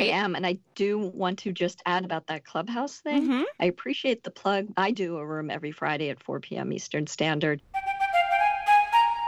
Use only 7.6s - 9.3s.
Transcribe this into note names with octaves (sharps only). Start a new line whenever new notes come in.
G5
G5
G5
F5
G5
G#5
G#5
A#5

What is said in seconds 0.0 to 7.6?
I am, and I do want to just add about that clubhouse thing. Mhm. I appreciate the plug. I do a room every Friday at 4 p.m. Eastern Standard.